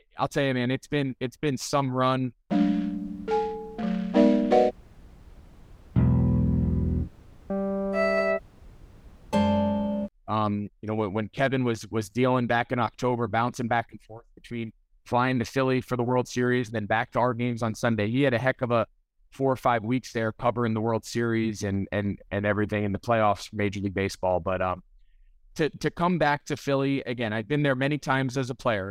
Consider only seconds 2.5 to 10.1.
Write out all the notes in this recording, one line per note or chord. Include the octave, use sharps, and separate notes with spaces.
F#3 G#3 A3 D4
A4 G#5
F#3 A3
G#3 B3 D#4 A#4 D5 E5
F#4 A#4 B4 D5 D#5 F#5
E1 B1
G3
E5
F#2 G#3 C5 D5 A5